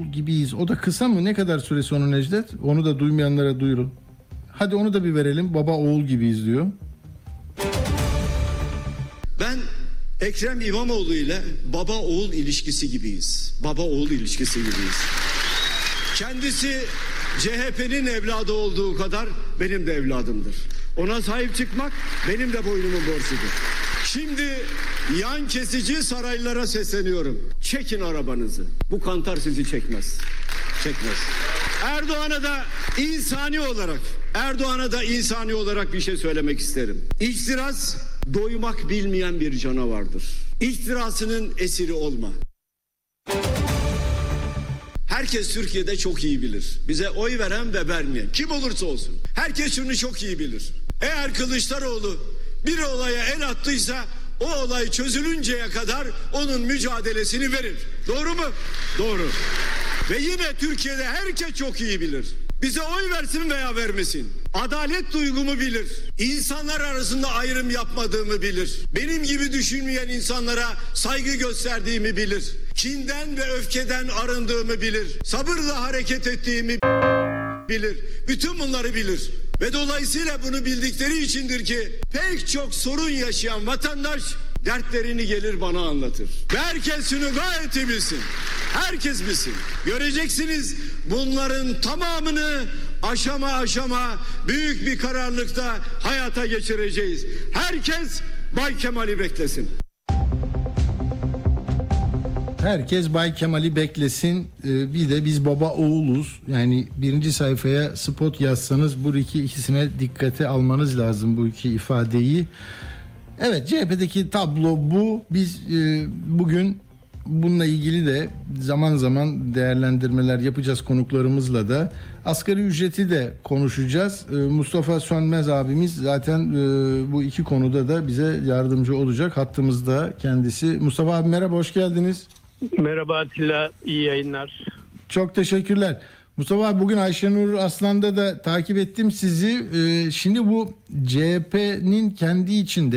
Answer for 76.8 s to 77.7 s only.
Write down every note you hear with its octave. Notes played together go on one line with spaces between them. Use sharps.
A1 C5
A1 C5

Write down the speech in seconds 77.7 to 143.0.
bilir. Bütün bunları bilir. Ve dolayısıyla bunu bildikleri içindir ki pek çok sorun yaşayan vatandaş dertlerini gelir bana anlatır. Ve herkes şunu gayet iyi bilsin. Herkes bilsin. Göreceksiniz bunların tamamını aşama aşama büyük bir kararlılıkta hayata geçireceğiz. Herkes Bay Kemal'i beklesin. Herkes Bay Kemal'i beklesin. Ee, bir de biz baba oğuluz. Yani birinci sayfaya spot yazsanız bu iki ikisine dikkate almanız lazım bu iki ifadeyi. Evet CHP'deki tablo bu. Biz e, bugün bununla ilgili de zaman zaman değerlendirmeler yapacağız konuklarımızla da. Asgari ücreti de konuşacağız. E, Mustafa Sönmez abimiz zaten e, bu iki konuda da bize yardımcı olacak. Hattımızda kendisi. Mustafa abi merhaba hoş geldiniz. Merhaba Atilla, iyi yayınlar. Çok teşekkürler. Mustafa abi bugün Ayşenur Aslan'da da takip ettim sizi. Ee, şimdi bu CHP'nin kendi içinde